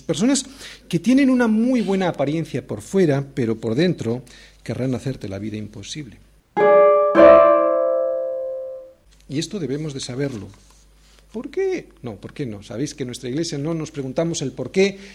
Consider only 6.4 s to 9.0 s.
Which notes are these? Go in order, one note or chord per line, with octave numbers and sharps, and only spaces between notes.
G#4 D5
E4 C5 D5 E5